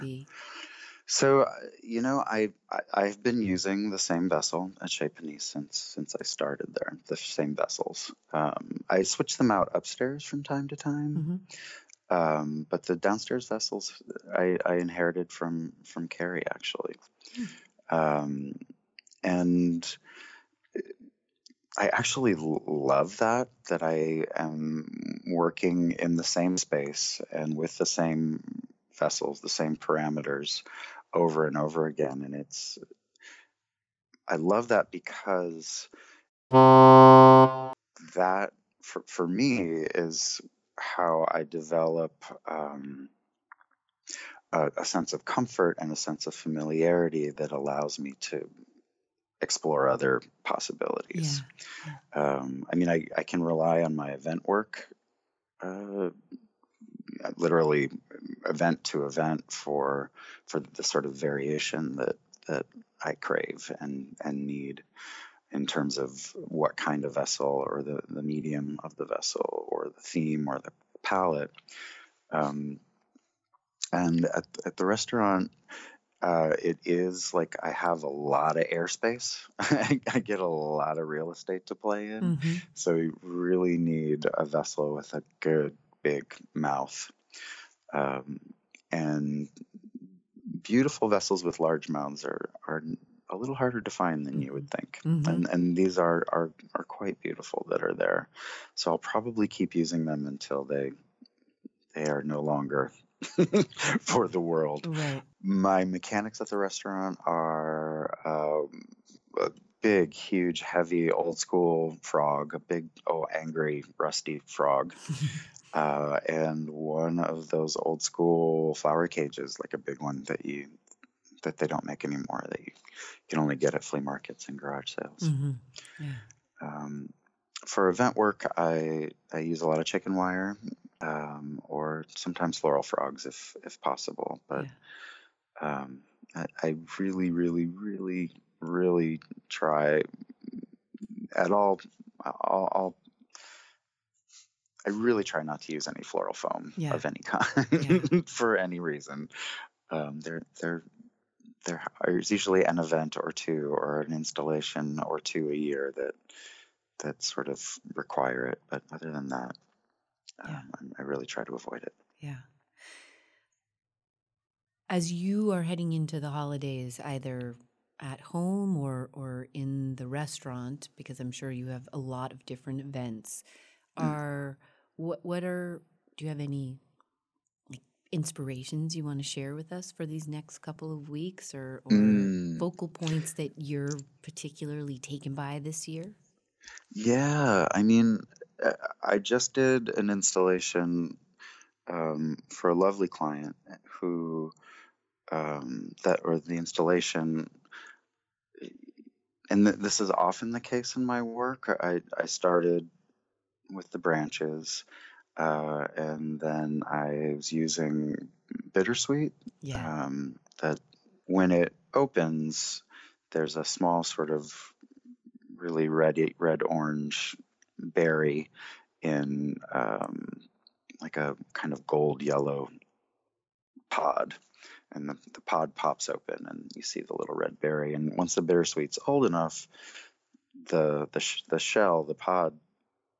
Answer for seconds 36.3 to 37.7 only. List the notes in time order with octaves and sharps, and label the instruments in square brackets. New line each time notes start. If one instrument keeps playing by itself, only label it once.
[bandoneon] C3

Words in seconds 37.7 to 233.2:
that for for me is how I develop um, a, a sense of comfort and a sense of familiarity that allows me to explore other yeah possibilities. Um, I mean, I, I can rely on my event work, uh, literally event to event for for the sort of variation that that I crave and and need in terms of what kind of vessel or the the medium of the vessel or the theme or the palette. Um, and at at the restaurant, uh, it is like I have a lot of airspace. I, I get a lot of real estate to play in. hmm So you really need a vessel with a good big mouth. Um, and beautiful vessels with large mouths are, are a little harder to find than you would think. hmm And, and these are, are, are quite beautiful that are there. So I'll probably keep using them until they, they are no longer for the world. right My mechanics at the restaurant are um, a big, huge, heavy, old school frog, a big, oh, angry, rusty frog, uh, and one of those old school flower cages, like a big one that you that they don't make anymore, that you can only get at flea markets and garage sales. hmm yeah Um, for event work, I I use a lot of chicken wire, um, or sometimes floral frogs if if possible. But yeah um, I, I really, really, really, really try at all. I'll, I'll I really try not to use any floral foam Yeah. of any kind for any reason. Um, there, there, there is usually an event or two, or an installation or two a year that that sort of require it. But other than that, Yeah. um, I, I really try to avoid it. Yeah. As you are heading into the holidays, either at home or or in the restaurant, because I'm sure you have a lot of different events, Mm. are what what are do you have any like inspirations you want to share with us for these next couple of weeks or or Mm. focal points that you're particularly taken by this year? Yeah, I mean, uh, I just did an installation um, for a lovely client who um, that or the installation, and th- this is often the case in my work. I I started with the branches, uh, and then I was using bittersweet. Yeah. Um, that when it opens, there's a small sort of really red red orange berry in um, like a kind of gold yellow pod and the, the pod pops open and you see the little red berry and once the bittersweet's old enough the the, sh- the shell the pod